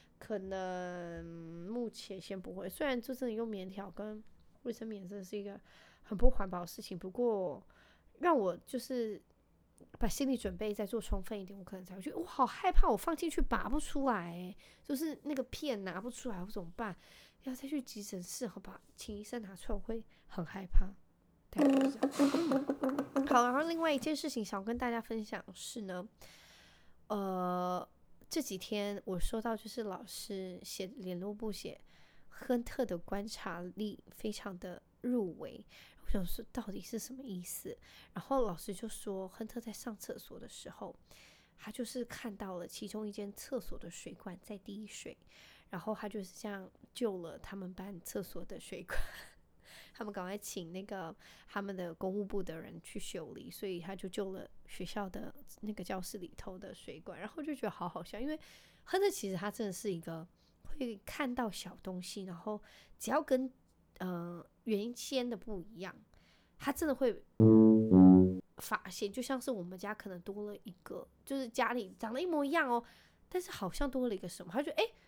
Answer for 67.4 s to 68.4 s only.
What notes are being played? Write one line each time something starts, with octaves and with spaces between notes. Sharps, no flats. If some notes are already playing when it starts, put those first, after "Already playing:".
Already playing: A2
F#2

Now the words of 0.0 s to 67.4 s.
可能目前先不会。虽然就真的用棉条跟卫生棉真的是一个很不环保的事情，不过让我就是把心理准备再做充分一点，我可能才会觉得我好害怕，我放进去拔不出来，就是那个片拿不出来，我怎么办？要再去急诊室，好吧，请医生拿出来，我会很害怕。好，然后另外一件事情想跟大家分享是呢，呃，这几天我收到就是老师写联络簿写亨特的观察力非常的入围，我想说到底是什么意思？然后老师就说亨特在上厕所的时候，他就是看到了其中一间厕所的水管在滴水，然后他就是这样救了他们班厕所的水管。他们赶快请那个他们的公务部的人去修理，所以他就救了学校的那个教室里头的水管，然后就觉得好好笑，因为亨特其实他真的是一个会看到小东西，然后只要跟呃原先的不一样，他真的会